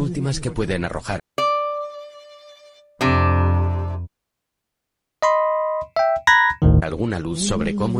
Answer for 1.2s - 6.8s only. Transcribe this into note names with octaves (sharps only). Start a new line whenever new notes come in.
D5
F2 C3 D4
D#5 B5 C6
E5 G5
A#5 B5 F#6 G#6 A#6
G1 D2 A2 D#3